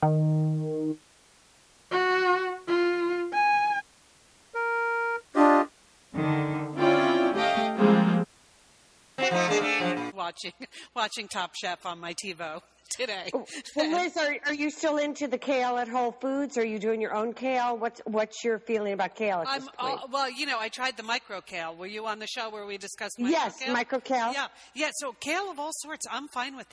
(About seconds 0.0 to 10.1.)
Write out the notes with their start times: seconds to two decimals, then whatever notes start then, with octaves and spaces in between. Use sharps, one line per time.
0.02 D#3
1.91 F#4
2.68 F4
3.33 G#5
4.54 A#4
5.36 D4 F4 G4 D#5
6.15 D3 D#3
6.75 C4 C#4 E4 F4 D5 G5
7.34 A3 G4 D#5 F5 G5
7.75 F3 G3 G#3 A#3 C4 F4
9.18 C4 C#4 F#4
9.31 F3 A3 D#4
9.48 G#3 A#3 D4
9.61 A3 D4
9.80 F3 F#3
9.97 A#2